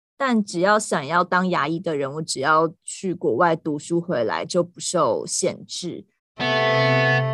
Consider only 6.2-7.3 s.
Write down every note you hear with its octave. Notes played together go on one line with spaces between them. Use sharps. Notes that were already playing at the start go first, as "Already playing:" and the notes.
C3 A3 B3